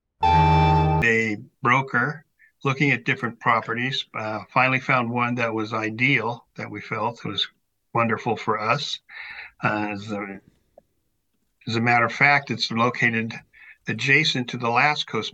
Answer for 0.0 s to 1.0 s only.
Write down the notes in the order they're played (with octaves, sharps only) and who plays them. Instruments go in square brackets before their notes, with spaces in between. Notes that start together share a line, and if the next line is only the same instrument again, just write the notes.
[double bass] E2 D#3 [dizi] G5 [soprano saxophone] A5